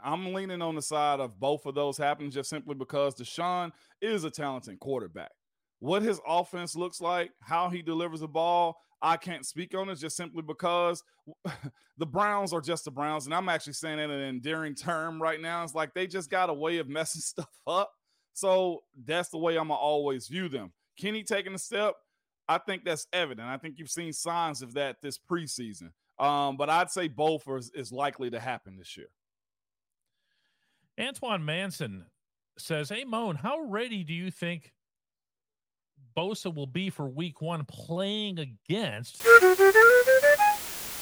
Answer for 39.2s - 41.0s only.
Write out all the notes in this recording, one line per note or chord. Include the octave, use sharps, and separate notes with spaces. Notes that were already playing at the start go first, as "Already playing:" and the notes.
A#4
F#4
G4
A4
A#4
B4
C5
D5
G#5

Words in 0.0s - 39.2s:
I'm leaning on the side of both of those happening just simply because Deshaun is a talented quarterback. What his offense looks like, how he delivers the ball, I can't speak on it just simply because the Browns are just the Browns. And I'm actually saying that in an endearing term right now. It's like they just got a way of messing stuff up. So that's the way I'm going to always view them. Kenny taking a step, I think that's evident. I think you've seen signs of that this preseason. Um, but I'd say both is, is likely to happen this year. Antoine Manson says, Hey, Moan, how ready do you think Bosa will be for week one playing against?